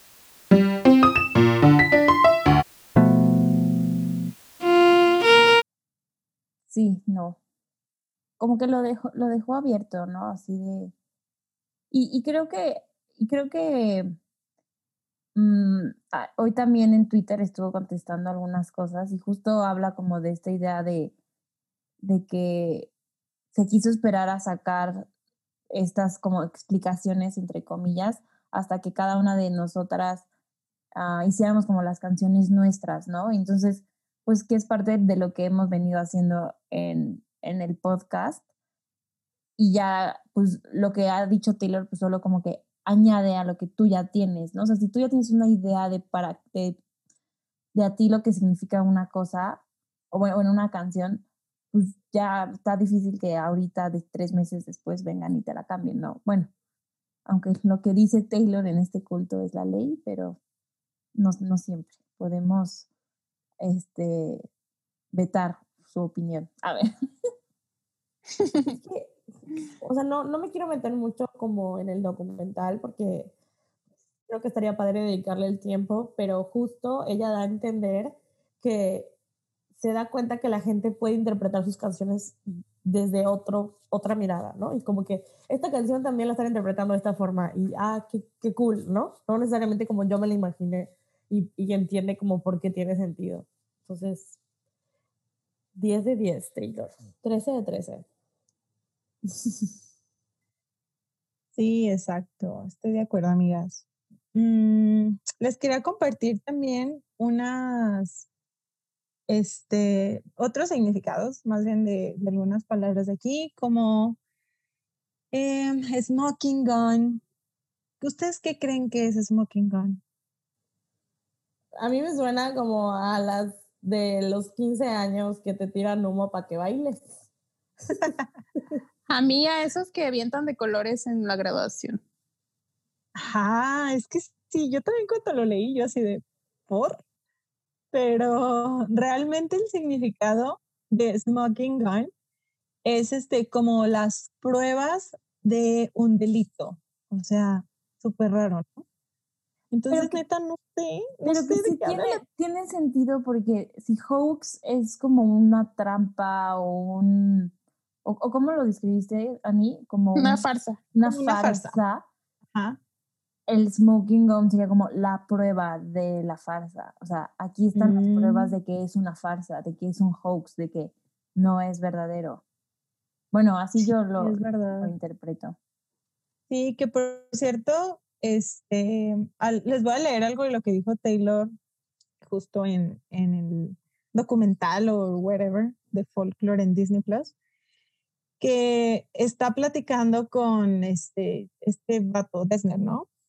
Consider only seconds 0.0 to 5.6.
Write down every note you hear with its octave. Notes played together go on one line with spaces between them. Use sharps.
G3
C4
D#6
E7
A#2
D3
B6
D4
C6
E5
D2
B2 F3 A3 B3
F4
A#4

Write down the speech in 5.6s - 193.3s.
Sí, no. Como que lo dejó, lo dejó abierto, ¿no? Así de. Y, creo que, y creo que mm, ah, hoy también en Twitter estuvo contestando algunas cosas y justo habla como de esta idea de, de que se quiso esperar a sacar estas como explicaciones, entre comillas, hasta que cada una de nosotras uh, hiciéramos como las canciones nuestras, ¿no? Entonces, pues que es parte de lo que hemos venido haciendo en, en el podcast. Y ya, pues lo que ha dicho Taylor, pues solo como que añade a lo que tú ya tienes, ¿no? O sea, si tú ya tienes una idea de para de, de a ti lo que significa una cosa, o bueno, en una canción, pues ya está difícil que ahorita, de tres meses después, vengan y te la cambien, ¿no? Bueno, aunque lo que dice Taylor en este culto es la ley, pero no, no siempre. Podemos este, vetar su opinión. A ver. o sea, no, no me quiero meter mucho como en el documental porque creo que estaría padre dedicarle el tiempo, pero justo ella da a entender que se da cuenta que la gente puede interpretar sus canciones desde otro, otra mirada, ¿no? Y como que esta canción también la están interpretando de esta forma y, ah, qué, qué cool, ¿no? No necesariamente como yo me la imaginé y, entiende como por qué tiene sentido. Entonces, 10 de 10, Taylor. 13 de 13. Sí, exacto. Estoy de acuerdo, amigas. Mm, les quería compartir también unas este, otros significados, más bien de, algunas palabras de aquí, como em, smoking gun. ¿Ustedes qué creen que es smoking gun? A mí me suena como a las de los 15 años que te tiran humo para que bailes. a mí a esos que avientan de colores en la graduación. Ajá, es que sí, yo también cuando lo leí, yo así de, ¿por? pero realmente el significado de smoking gun es este como las pruebas de un delito, o sea, súper raro, ¿no? Entonces, neta, no sé. pero que sí tiene, tiene, sentido porque si hoax es como una trampa o un... ¿O, cómo lo describiste, Ani? Como una, farsa. Una, farsa. farsa. Ajá el smoking gun sería como la prueba de la farsa. O sea, aquí están las pruebas de que es una farsa, de que es un hoax, de que no es verdadero. Bueno, así yo lo, interpreto. Sí, que por cierto, este, les voy a leer algo de lo que dijo Taylor justo en, en el documental o whatever de folklore en Disney Plus, que está platicando con este, este vato Desner, ¿no?